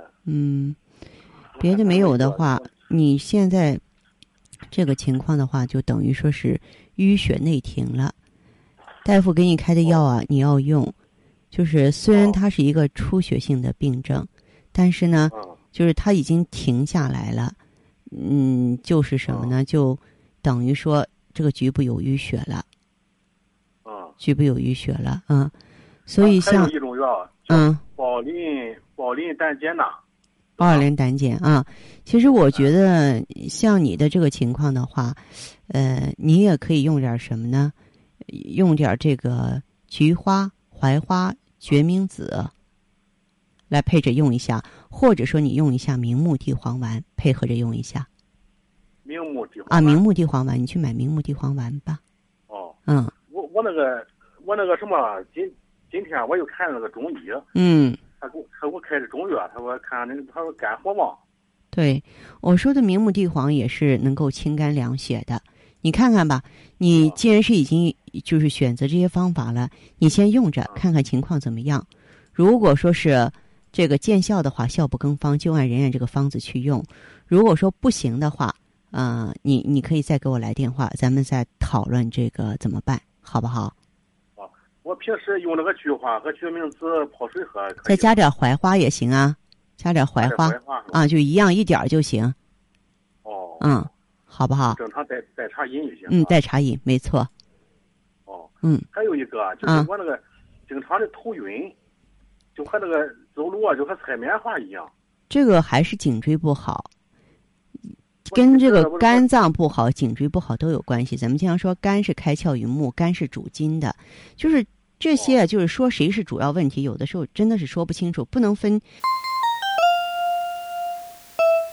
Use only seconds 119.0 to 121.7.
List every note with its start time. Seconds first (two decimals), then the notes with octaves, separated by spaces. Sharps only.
119.04 C6
119.24 C6
119.43 A#5
119.62 G5
119.78 E5
119.83 F5
121.39 E5